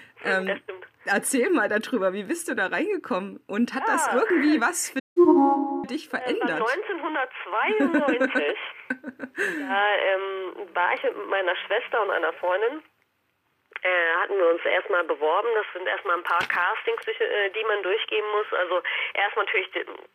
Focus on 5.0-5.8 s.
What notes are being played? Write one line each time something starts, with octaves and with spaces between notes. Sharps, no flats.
F4
D#4
C#4